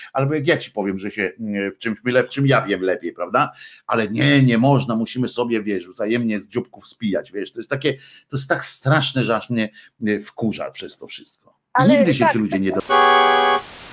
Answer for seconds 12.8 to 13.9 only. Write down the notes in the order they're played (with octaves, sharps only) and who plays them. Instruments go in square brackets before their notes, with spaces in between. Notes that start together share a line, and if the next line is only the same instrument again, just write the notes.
[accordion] B3 G4 G#4 C#5 C#6 F#6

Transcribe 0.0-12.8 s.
albo jak ja ci powiem, że się y, w czymś mylę, w czym ja wiem lepiej, prawda? Ale nie, nie można, musimy sobie, wiesz, wzajemnie z dzióbków spijać, wiesz, to jest takie, to jest tak straszne, że aż mnie y, wkurza przez to wszystko. Ale Nigdy się tak, ci ludzie nie tak.